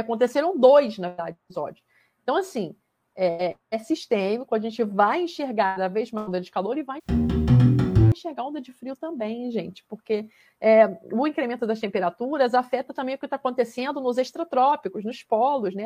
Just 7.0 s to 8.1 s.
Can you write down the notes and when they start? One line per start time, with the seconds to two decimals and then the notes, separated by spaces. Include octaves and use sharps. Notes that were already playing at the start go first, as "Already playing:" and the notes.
7.09 D#2
7.29 D#2
7.48 B2
7.60 E1
7.79 F#2
7.95 A2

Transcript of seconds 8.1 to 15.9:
enxergar onda de frio também, gente, porque é, o incremento das temperaturas afeta também o que está acontecendo nos extratrópicos, nos polos, né?